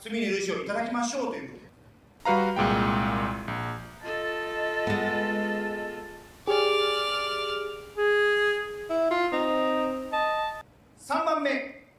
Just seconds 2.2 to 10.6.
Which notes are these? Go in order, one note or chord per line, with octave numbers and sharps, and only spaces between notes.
G3 F#4 B4 F5 A#5
C2 A#2 G#3 G5
A#1
F4 A4 D#5 A5
G#3 B3
G4 G#4 D5 F6
G#4
E4
F4
C4 D#4
D#5 A5